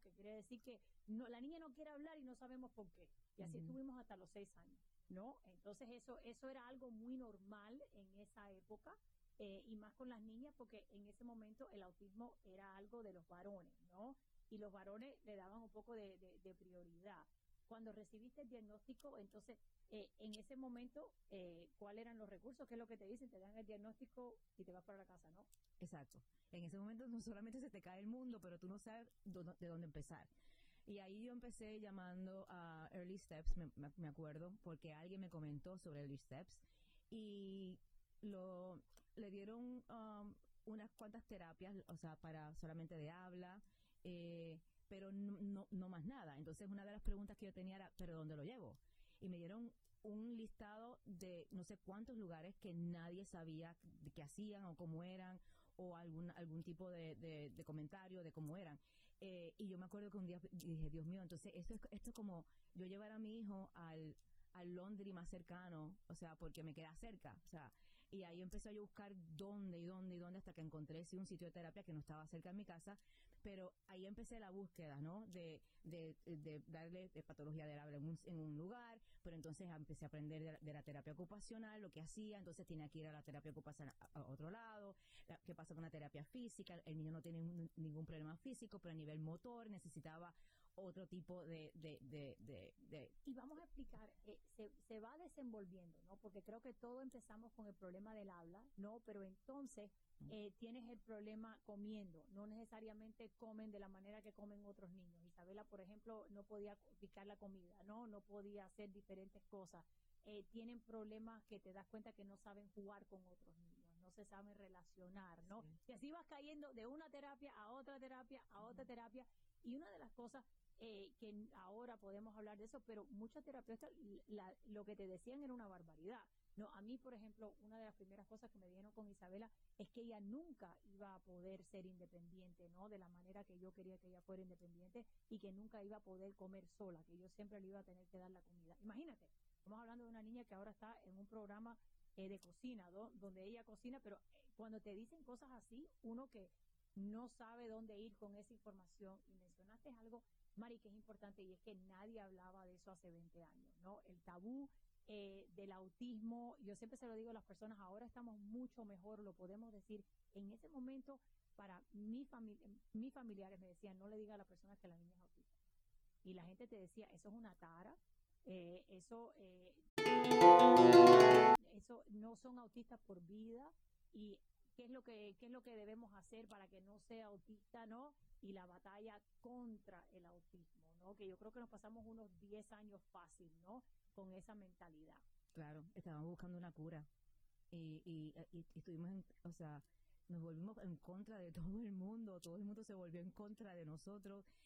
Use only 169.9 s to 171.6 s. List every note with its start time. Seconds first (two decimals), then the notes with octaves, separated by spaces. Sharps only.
169.98 A4
170.06 B3 G#4
170.24 B3
170.31 A4
170.41 F3 B4
170.59 B3
170.77 B2
170.93 B2 F4
171.07 F#4
171.13 A3
171.20 G#4
171.31 A3 A4